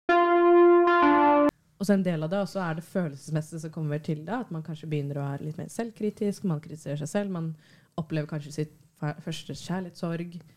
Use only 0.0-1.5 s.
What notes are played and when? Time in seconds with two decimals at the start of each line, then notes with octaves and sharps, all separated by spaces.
0.09 F4
0.87 F4
1.02 D4